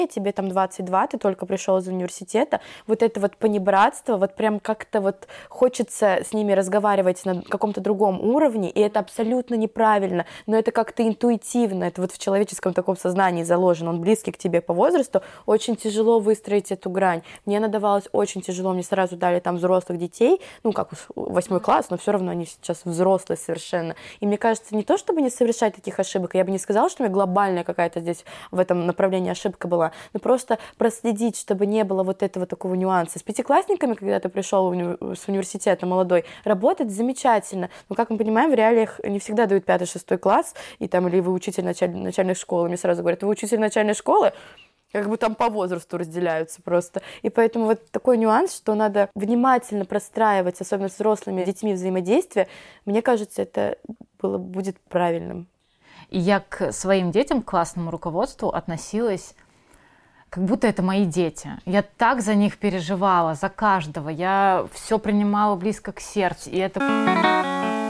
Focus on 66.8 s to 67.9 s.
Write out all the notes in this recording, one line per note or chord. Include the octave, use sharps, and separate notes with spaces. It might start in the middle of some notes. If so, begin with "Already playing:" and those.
Already playing: C#4
A3
F#3 F#4
E4
F#3 D#4 F#4
C#4
A3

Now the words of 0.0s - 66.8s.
а тебе там 22, ты только пришел из университета, вот это вот понебратство, вот прям как-то вот хочется с ними разговаривать на каком-то другом уровне, и это абсолютно неправильно, но это как-то интуитивно, это вот в человеческом таком сознании заложено, он близкий к тебе по возрасту, очень тяжело выстроить эту грань. Мне она давалась очень тяжело, мне сразу дали там взрослых детей, ну, как восьмой класс, но все равно они сейчас взрослые совершенно, и мне кажется, не то, чтобы не совершать таких ошибок, я бы не сказала, что у меня глобальная какая-то здесь в этом направлении ошибка была, но просто проследить, чтобы не было вот этого такого нюанса. С пятиклассниками, когда ты пришел с университета молодой, работать замечательно, но, как мы понимаем, в реалиях не всегда дают пятый-шестой класс, и там, или вы учитель началь... начальной школы, мне сразу говорят, вы учитель начальной школы, как бы там по возрасту разделяются просто. И поэтому вот такой нюанс, что надо внимательно простраивать, особенно с взрослыми детьми взаимодействие, мне кажется, это было, будет правильным. И я к своим детям, к классному руководству относилась как будто это мои дети. Я так за них переживала, за каждого. Я все принимала близко к сердцу. И это